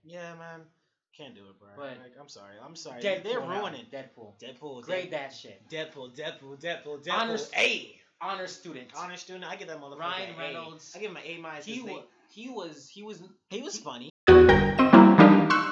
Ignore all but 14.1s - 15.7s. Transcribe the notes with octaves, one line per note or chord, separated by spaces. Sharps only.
E2 F#4 D5 D#6 G#6
G1 A#4 G5 G6
C4 D#5 E7
F#3 G3 A#3 C4 E4
E3 G3 A#3 D4 D#4 G4
C6 C#6 E6 F#6